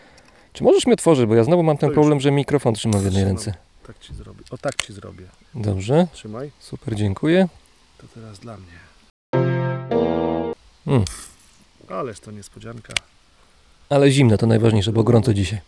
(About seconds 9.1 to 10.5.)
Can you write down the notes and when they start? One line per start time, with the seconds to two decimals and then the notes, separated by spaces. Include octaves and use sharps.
9.33 C3 F3
9.91 E2 A#3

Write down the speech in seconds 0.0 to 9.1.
Czy możesz mi otworzyć, bo ja znowu mam ten już. problem, że mikrofon trzymam w jednej Trzymam. ręce. Tak ci zrobię. O tak ci zrobię. Dobrze, Trzymaj. super, dziękuję. To teraz dla mnie.